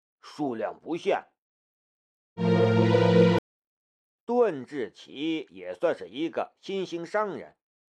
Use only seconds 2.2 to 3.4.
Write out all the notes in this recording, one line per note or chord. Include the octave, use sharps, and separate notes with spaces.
A2 F3 A#4
B4